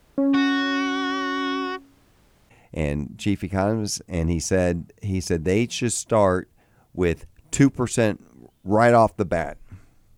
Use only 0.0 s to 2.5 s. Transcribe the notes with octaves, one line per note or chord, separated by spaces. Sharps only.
C#4
F#4